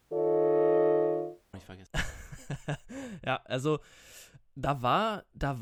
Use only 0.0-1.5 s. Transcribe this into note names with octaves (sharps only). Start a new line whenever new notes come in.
D#3 F4 A4 C#5 D#5